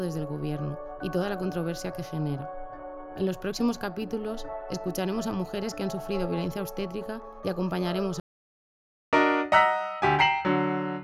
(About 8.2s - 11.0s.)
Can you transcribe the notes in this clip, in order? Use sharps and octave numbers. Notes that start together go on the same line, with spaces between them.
D4 F#4 A#4 D#5
D#5 F#5 A#5 E6 F#6 B6
D2 G4 G#5
G5 A#5 C7 E7 F#7
D3 F#3